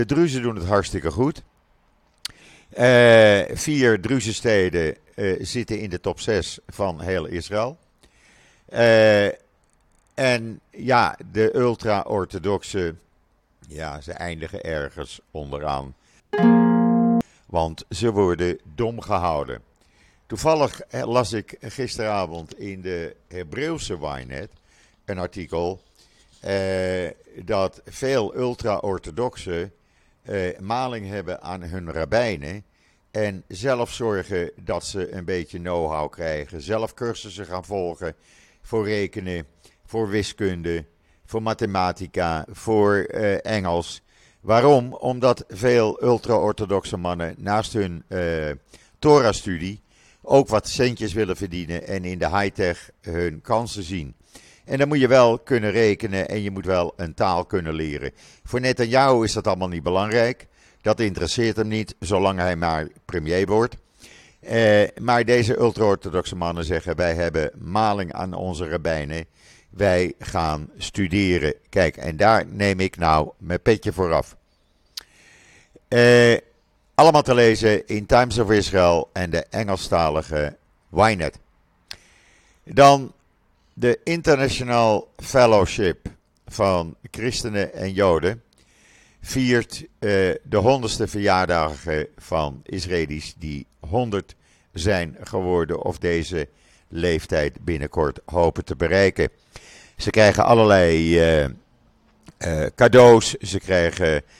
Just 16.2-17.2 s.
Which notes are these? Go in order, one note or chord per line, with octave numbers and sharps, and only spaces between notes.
F3 A#3 G#4